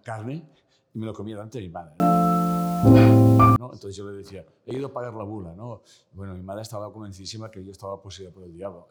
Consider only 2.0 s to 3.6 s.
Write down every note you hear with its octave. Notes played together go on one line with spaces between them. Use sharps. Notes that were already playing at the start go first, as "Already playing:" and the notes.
Already playing: F3 A3 D4 E6
A2 G3 C4 E4
D6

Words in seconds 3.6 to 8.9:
¿no? Entonces yo le decía, he ido a pagar la bula. ¿no? Bueno, mi madre estaba convencidísima que yo estaba poseído por el diablo.